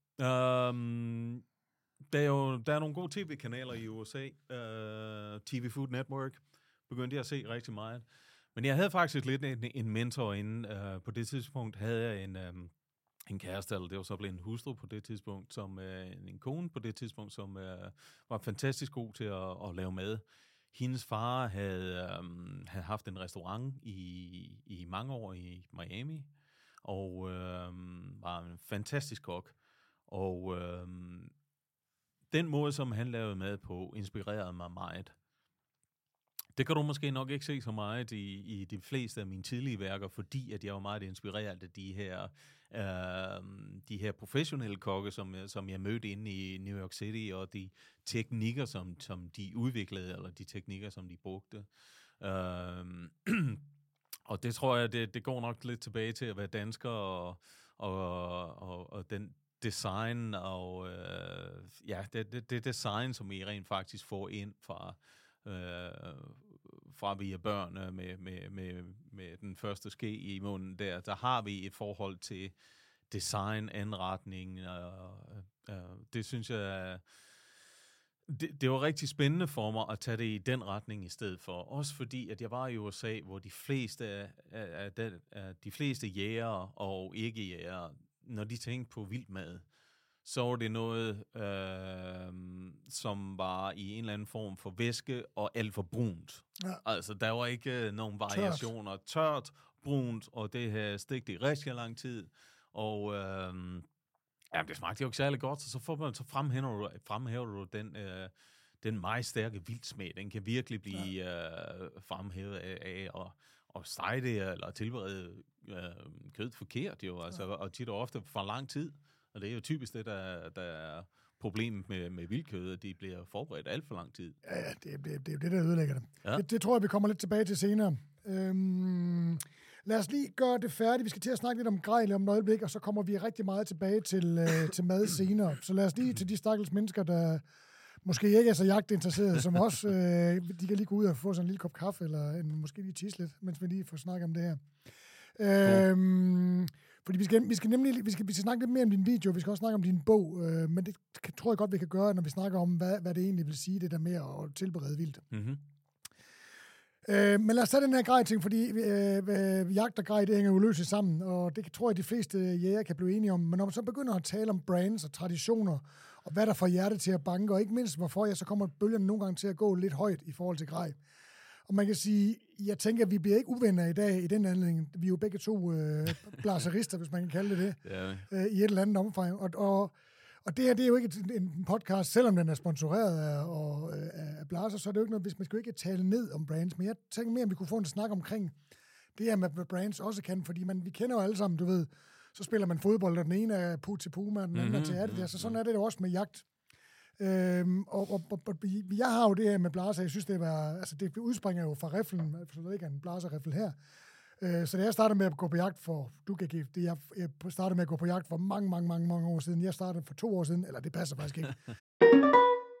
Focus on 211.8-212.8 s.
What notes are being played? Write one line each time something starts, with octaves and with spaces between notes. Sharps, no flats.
A#4
C#4
D5
B4